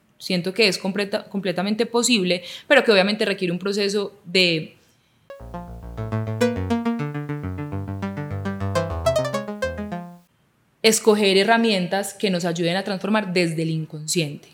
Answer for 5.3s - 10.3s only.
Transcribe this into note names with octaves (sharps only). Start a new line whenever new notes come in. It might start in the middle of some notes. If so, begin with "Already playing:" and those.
Already playing: C#5
A#1
F3
A#1
A#1
A2
A2
A2
A#3 B4
F#2
A#3
A#3
D3
D3
D3
F#2
D3
G2
G2
G3
D3
G2
G3
G2
E3 C5
E2
C3 E5
C3 D#5
D5
G#3 C#5
G#3
E2 C5
G#3
F3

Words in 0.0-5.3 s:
Siento que es completamente posible, pero que obviamente requiere un proceso de